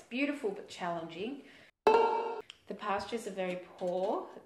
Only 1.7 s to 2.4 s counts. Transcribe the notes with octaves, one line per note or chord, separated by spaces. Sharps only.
A4
A#4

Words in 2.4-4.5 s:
The pastures are very poor.